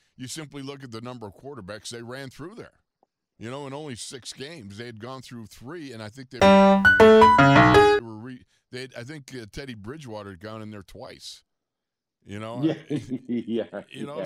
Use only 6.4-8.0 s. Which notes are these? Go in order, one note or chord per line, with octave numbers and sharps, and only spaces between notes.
G3
F#6
A3
B5
C#3
B1
G#4